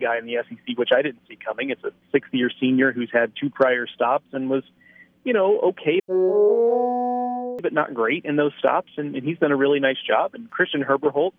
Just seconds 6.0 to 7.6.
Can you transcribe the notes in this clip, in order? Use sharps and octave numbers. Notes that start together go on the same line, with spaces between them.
F#3
G#3
A#3
B3